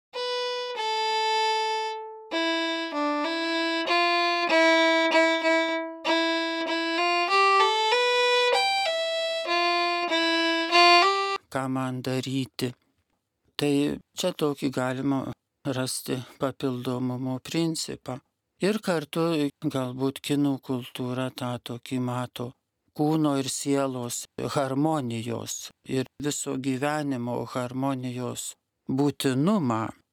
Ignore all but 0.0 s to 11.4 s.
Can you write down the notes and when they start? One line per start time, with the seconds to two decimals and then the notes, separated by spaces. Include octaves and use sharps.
0.14 B4
0.76 A4
2.32 E4
2.93 D4
3.24 E4
3.87 F4
4.49 E4
5.12 E4
5.43 E4
6.05 E4
6.67 E4
6.98 F4
7.30 G4
7.60 A4
7.91 B4
8.54 G5
8.85 E5
9.47 F4
10.09 E4
10.71 F4
11.02 G4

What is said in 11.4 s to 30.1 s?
ką man daryti. Tai čia tokį galima rasti papildomumo principą. Ir kartu galbūt kinų kultūra tą tokį mato kūno ir sielos harmonijos ir viso gyvenimo harmonijos būtinumą.